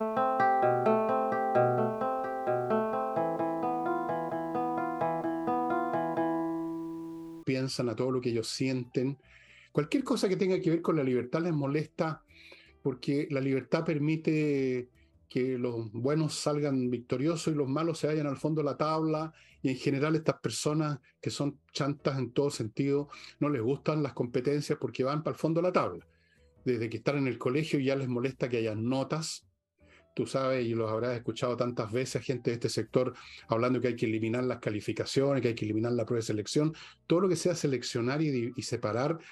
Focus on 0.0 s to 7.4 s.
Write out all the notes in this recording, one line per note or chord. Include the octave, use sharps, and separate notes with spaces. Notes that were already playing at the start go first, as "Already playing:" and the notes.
Already playing: A3
C4
G4
B2
A3
C4
G4
B2
A3
C4
G4
B2
A3
C4
E3
E3
B3
F4
E3
E3
B3
F4
E3
E3
B3
F4
E3
E3